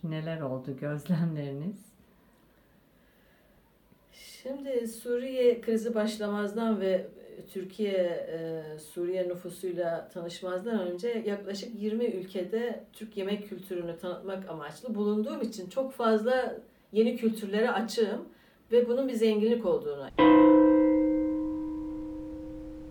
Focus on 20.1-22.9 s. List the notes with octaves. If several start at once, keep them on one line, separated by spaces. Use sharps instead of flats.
D#4 B4 C5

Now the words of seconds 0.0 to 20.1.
neler oldu gözlemleriniz? Şimdi Suriye krizi başlamazdan ve Türkiye e, Suriye nüfusuyla tanışmazdan önce yaklaşık 20 ülkede Türk yemek kültürünü tanıtmak amaçlı bulunduğum için çok fazla yeni kültürlere açığım ve bunun bir zenginlik olduğuna